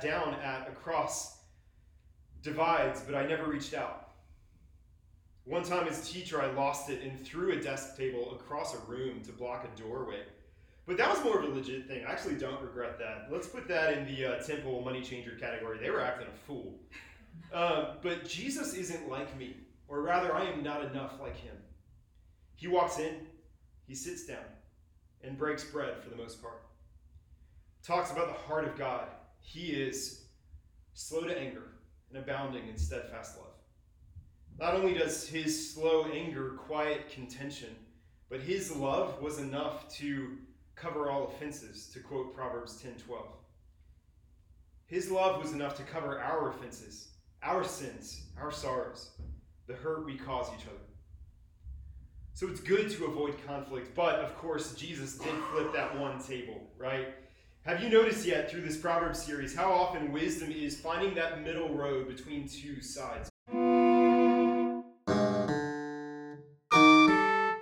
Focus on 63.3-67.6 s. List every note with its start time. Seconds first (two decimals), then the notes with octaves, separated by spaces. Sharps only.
63.52 B3 F4
65.08 G2 B2 G#3
65.48 D3
66.72 D#3 F#4 A#4 D6
67.08 G3 A4